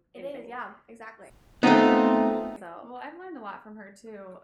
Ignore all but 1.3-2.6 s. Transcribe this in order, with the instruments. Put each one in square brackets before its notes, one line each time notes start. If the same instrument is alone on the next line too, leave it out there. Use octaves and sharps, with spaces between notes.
[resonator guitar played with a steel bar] A3 D#4 [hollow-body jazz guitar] B3 C4 F4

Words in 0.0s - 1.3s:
It anything. is, yeah, exactly.